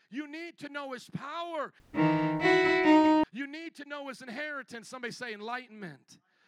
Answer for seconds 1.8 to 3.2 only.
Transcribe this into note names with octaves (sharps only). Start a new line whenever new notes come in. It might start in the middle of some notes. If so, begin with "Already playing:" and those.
D#3 E3
E4 F#4
D#4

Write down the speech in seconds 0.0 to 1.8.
You need to know His power.